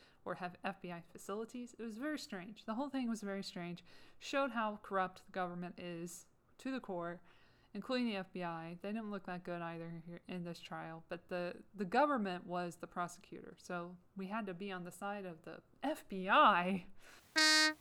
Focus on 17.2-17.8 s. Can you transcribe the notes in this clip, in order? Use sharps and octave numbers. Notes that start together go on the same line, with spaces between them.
D#4